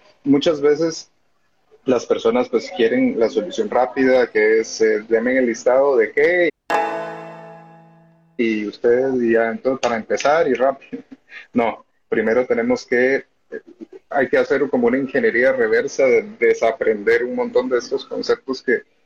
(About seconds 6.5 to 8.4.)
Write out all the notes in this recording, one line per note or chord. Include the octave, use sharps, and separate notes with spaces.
E3 G#3 A3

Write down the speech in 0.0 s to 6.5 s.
muchas veces las personas pues quieren la solución rápida, que es eh, denme el listado de qué